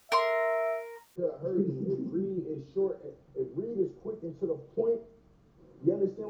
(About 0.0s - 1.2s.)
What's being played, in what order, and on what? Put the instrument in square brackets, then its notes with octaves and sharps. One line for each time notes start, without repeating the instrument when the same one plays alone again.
[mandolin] A#4 C6 [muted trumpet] E5